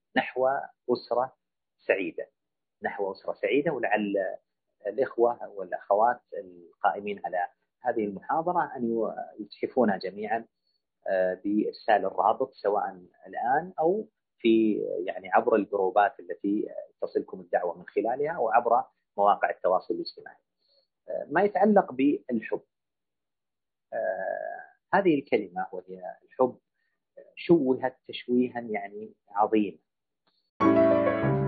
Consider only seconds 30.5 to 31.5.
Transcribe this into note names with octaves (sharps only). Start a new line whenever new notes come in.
A2 G3 C#4 E4 C#6
E5
D5
C#5
C#2 C#3 G3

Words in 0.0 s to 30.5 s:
نحو أسرة سعيدة نحو أسرة سعيدة ولعل الإخوة والأخوات القائمين على هذه المحاضرة أن يتحفونها جميعا آه، بإرسال الرابط سواء الآن أو في يعني عبر الجروبات التي تصلكم الدعوة من خلالها وعبر مواقع التواصل الاجتماعي. آه، ما يتعلق بالحب. هذه الكلمة وهي الحب شوهت تشويها يعني عظيما.